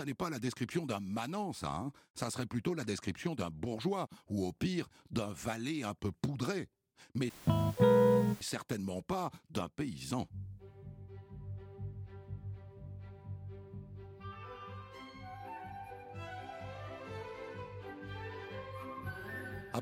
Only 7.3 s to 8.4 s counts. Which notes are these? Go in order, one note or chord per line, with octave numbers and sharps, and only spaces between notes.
D#2 G#2 E4
B1 G#3 A#4 B4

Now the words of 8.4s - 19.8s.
certainement pas d'un paysan. À